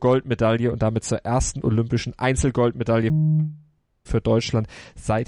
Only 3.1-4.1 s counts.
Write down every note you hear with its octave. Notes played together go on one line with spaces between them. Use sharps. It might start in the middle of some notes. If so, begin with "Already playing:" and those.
Already playing: D#3